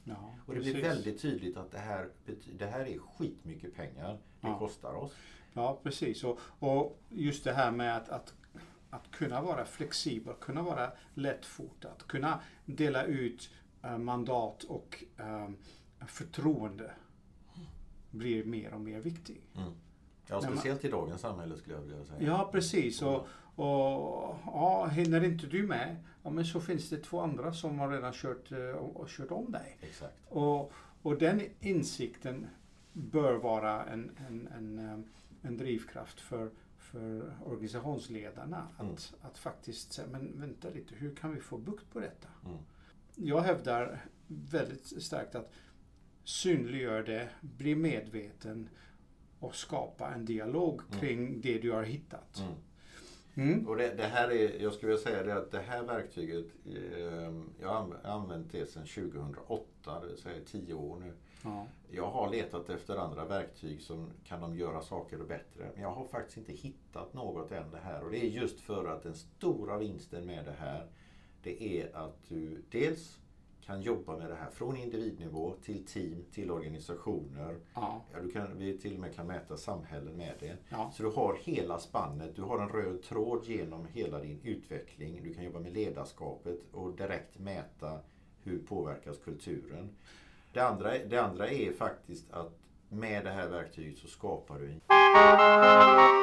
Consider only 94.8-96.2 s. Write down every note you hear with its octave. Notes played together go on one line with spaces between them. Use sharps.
G4 G#5 C6
G#3 A#5 C#6
G#3 C6 E6
C4 C6 E6
C6 E6
G4
A#5 C#6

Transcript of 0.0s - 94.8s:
Ja, Och det blir precis. väldigt tydligt att det här, det här är skitmycket pengar det Ja. kostar oss. Ja, precis. Och, och just det här med att, att, att kunna vara flexibel, kunna vara lättfotad, kunna dela ut eh, mandat och eh, förtroende blir mer och mer viktig. Mm. Ja, speciellt i dagens samhälle skulle jag vilja säga. Ja, precis. Och, och ja, hinner inte du med, ja, men så finns det två andra som har redan kört, eh, och, och kört om dig. Exakt. Och, och den insikten bör vara en, en, en, eh, en drivkraft för, för organisationsledarna. Att, Mm. att faktiskt säga, men vänta lite, hur kan vi få bukt på detta? Mm. Jag hävdar väldigt starkt att synliggör det, bli medveten och skapa en dialog Mm. kring det du har hittat. Mm. Mm. Och det, det här är, jag skulle vilja säga det att det här verktyget, eh, jag har anv- använt det sedan 2008, det vill säga 10 år nu. Ja. Jag har letat efter andra verktyg som kan de göra saker bättre. Men jag har faktiskt inte hittat något än det här. Och det är just för att den stora vinsten med det här, det är att du dels kan jobba med det här från individnivå till team, till organisationer. Ja. Du kan, vi till och med kan mäta samhällen med det. Ja. Så du har hela spannet, du har en röd tråd genom hela din utveckling. Du kan jobba med ledarskapet och direkt mäta hur påverkas kulturen. Det andra, det andra är faktiskt att med det här verktyget så skapar du en